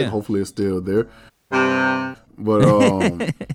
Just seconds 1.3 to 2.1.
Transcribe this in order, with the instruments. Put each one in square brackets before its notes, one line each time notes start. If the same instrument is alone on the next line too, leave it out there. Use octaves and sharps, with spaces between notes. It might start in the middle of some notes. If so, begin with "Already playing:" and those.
[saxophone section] G2 C3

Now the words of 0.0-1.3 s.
Yeah. Hopefully, it's still there.